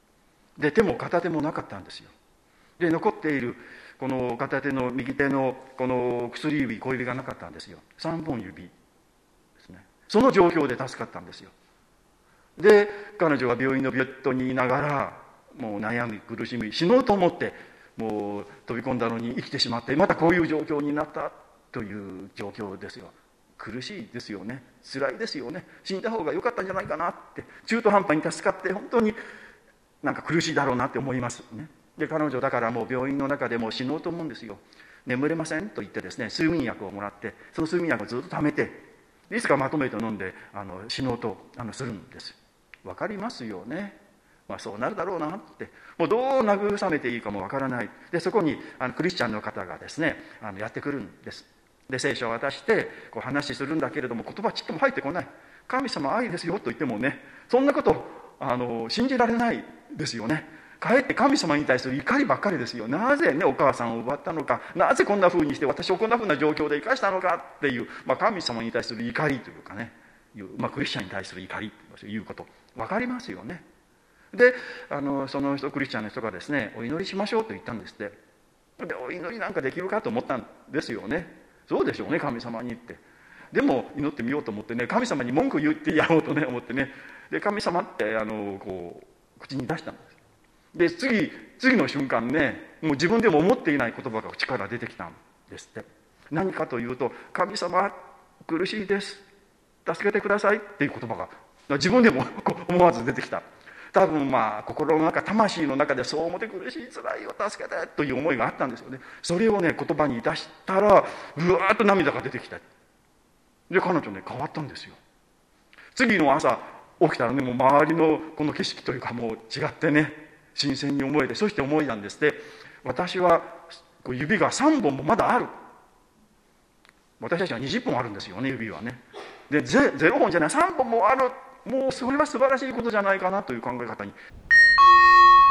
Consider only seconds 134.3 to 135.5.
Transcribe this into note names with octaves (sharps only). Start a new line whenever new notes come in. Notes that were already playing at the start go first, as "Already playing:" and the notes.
A#6
C#6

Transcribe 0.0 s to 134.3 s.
で手も片手もなかったんですよ。で残っているこの片手の右手のこの薬指小指がなかったんですよ。3本指で すね。その状況で助かったんですよ。で彼女は病院のベッドにいながらもう悩み苦しみ死のうと思ってもう飛び込んだのに生きてしまってまたこういう状況になったという状況ですよ。苦しいですよね。辛いですよね。死んだ方が良かったんじゃないかなって中途半端に助かって本当になんか苦しいだろうなって思いますね。で彼女だからもう病院の中でもう死のうと思うんですよ。眠れません？と言ってですね睡眠薬をもらってその睡眠薬をずっと貯めていつかまとめて飲んであの死のうとあのするんです。分かりますよね？まあ、そうなるだろうなって。もうどう慰めていいかもわからない。でそこにあのクリスチャンの方がですねあのやってくるんです。で聖書を渡してこう話するんだけれども言葉ちっとも入ってこない。神様愛ですよと言ってもねそんなことあの信じられないですよね。かえって神様に対する怒りばっかりですよ。なぜねお母さんを奪ったのか。なぜこんな風にして私をこんな風な状況で生かしたのかっていう、まあ、神様に対する怒りというかね。いう、まあ、クリスチャンに対する怒りということ。分かりますよね。であのその人クリスチャンの人がですねお祈りしましょうと言ったんですって。でお祈りなんかできるかと思ったんですよね。そうでしょうね神様にって。でも祈ってみようと思ってね神様に文句言ってやろうとね思ってね。で神様ってあのこう口に出したんです。で次次の瞬間ねもう自分でも思っていない言葉が口から出てきたんですって。何かというと「神様苦しいです。助けてください」っていう言葉が自分でも思わず出てきた。多分まあ心の中魂の中でそう思って苦しい辛いよ助けてという思いがあったんですよね。それをね言葉に出したらうわーっと涙が出てきた。で彼女ね変わったんですよ。次の朝起きたらねもう周りのこの景色というかもう違ってね新鮮に思えてそして思いなんですって。私は 指が3本もまだある。私たちは20本あるんですよね指はね。で0本じゃない3本もある。もうそれは素晴らしいことじゃないかなという考え方に